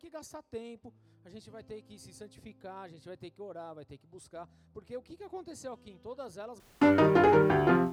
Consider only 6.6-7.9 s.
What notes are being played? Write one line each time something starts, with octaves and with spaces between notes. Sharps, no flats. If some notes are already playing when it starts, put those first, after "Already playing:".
G2 D4
D#3 G3 D#4
G2 F4
G#4
D#3 G3 A#4
D2 G4
C3 F3 F4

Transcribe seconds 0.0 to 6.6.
que gastar tempo, a gente vai ter que se santificar, a gente vai ter que orar, vai ter que buscar. Porque o que, que aconteceu aqui? Em todas elas,